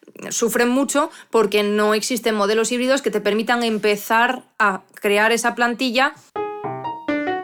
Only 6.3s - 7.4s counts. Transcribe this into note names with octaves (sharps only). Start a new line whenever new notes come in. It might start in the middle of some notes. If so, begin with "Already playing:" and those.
G#4
C3
A#5
D4
F#4